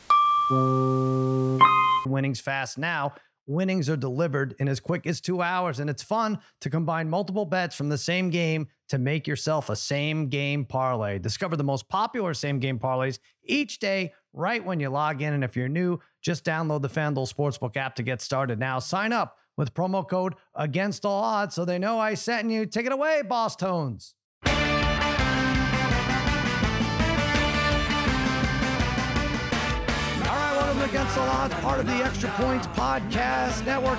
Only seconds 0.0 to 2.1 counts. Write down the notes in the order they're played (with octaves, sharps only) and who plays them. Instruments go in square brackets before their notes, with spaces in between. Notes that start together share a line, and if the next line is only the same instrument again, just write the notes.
[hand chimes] D6
[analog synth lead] C3
[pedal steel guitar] C6 D#6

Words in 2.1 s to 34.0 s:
winnings fast now winnings are delivered in as quick as two hours. And it's fun to combine multiple bets from the same game to make yourself a same game parlay. Discover the most popular same game parlays each day right when you log in. And if you're new, just download the FanDuel Sportsbook app to get started now. Sign up with promo code against all odds so they know I sent you. Take it away, Boss Tones. Against the Odds, part of the Extra Points Podcast Network.